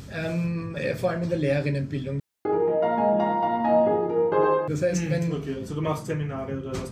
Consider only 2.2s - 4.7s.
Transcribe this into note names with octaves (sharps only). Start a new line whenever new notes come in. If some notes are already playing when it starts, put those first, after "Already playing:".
G#4
F3 A#4
F3 A#4 D#5
A#2 F5 A#5
G#3 D#5 G#5
F3
F5 A#5
F3
A#2 F5 A#5
A#2 A#5
D#5 G#5
F3
F3 G#4
F3
A#4
F3
D#3 G#4 C5
C5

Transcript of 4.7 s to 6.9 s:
Das heißt, wenn, Mhm, okay, also du machst Seminare oder was?